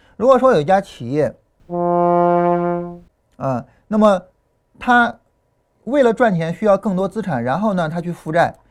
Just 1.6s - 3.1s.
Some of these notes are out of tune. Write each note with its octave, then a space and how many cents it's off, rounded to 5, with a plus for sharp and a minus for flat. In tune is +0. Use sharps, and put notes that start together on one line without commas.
F3 -5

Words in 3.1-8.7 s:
啊，那么它为了赚钱需要更多资产，然后呢，他去负债，